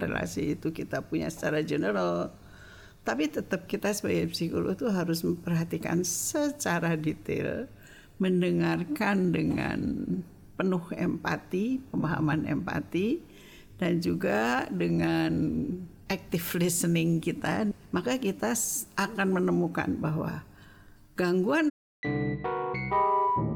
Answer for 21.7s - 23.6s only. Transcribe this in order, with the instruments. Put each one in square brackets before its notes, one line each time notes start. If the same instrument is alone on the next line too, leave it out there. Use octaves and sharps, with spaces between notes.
[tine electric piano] C2 D3 B6
F#4 A#4 B4
C2 C7 C#7
[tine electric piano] G4 G#4 D#5 [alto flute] B5
[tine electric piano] A#1 D#2 A2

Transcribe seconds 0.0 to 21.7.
relasi itu kita punya secara general. Tapi tetap kita sebagai psikolog itu harus memperhatikan secara detail, mendengarkan dengan penuh empati, pemahaman empati, dan juga dengan active listening kita, maka kita akan menemukan bahwa gangguan